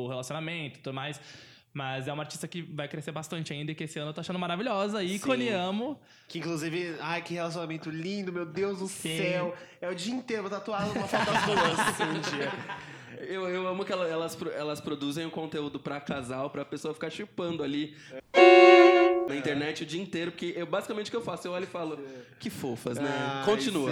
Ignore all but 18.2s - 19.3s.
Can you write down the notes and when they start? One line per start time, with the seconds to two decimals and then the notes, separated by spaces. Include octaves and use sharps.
18.36 F4 F#4 C#5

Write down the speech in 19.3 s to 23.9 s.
na internet o dia inteiro, porque eu, basicamente o que eu faço, eu olho e falo, que fofas, né? Ai, Continua.